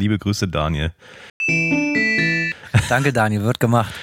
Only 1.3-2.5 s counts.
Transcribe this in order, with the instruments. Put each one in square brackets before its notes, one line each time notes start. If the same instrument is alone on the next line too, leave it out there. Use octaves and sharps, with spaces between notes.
[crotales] E7
[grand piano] E3 [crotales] D7
[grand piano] D4
[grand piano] A3 [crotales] B6
[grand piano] E3 [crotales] A6